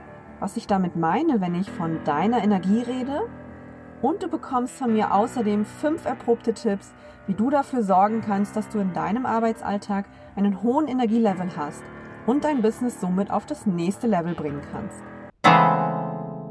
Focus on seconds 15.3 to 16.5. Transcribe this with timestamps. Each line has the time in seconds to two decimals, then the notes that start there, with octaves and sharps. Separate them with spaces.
15.44 C#3 E3 G#3 A3 B3 C4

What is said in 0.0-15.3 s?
was ich damit meine, wenn ich von deiner Energie rede und du bekommst von mir außerdem fünf erprobte Tipps, wie du dafür sorgen kannst, dass du in deinem Arbeitsalltag einen hohen Energielevel hast und dein Business somit auf das nächste Level bringen kannst.